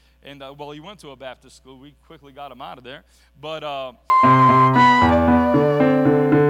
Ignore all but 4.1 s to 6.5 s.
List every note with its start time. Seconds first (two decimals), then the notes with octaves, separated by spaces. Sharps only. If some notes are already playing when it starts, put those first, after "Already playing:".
Already playing: C6
4.23 C3
4.49 C3
4.75 B3 B5
5.02 E2
5.14 D5
5.28 B3
5.54 D3
5.80 C4
6.05 D3
6.32 D3